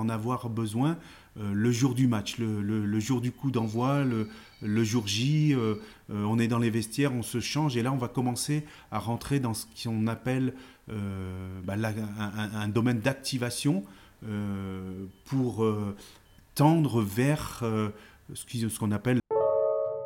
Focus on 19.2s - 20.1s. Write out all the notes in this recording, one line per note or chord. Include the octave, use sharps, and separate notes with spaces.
A4 C#5 D#5